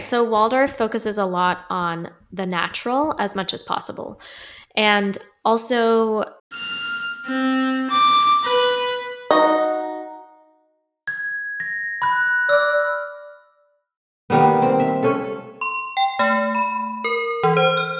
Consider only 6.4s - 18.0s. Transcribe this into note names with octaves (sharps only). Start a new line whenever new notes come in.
F6
C4
D6
B4
D#4 F#4
G#6
A#6
B5 F#6
D5 E6 F6
D#3 G3 A#3 B3
C4
E5
C#4 A4
C6
G5
A3
B5
A#4
E3
C5
F6